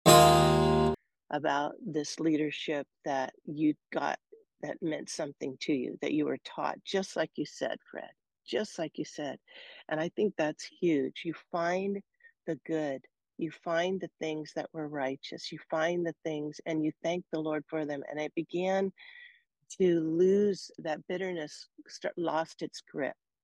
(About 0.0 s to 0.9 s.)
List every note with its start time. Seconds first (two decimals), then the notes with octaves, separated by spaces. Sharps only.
0.06 D#2 G#3 A#3 F4 D#6